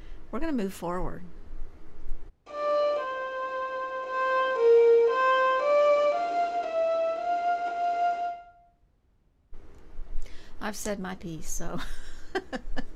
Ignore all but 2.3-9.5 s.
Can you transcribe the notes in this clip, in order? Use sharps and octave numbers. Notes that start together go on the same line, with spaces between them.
D5
C5
C5
A#4
C5
D5
F5
E5
F5
F5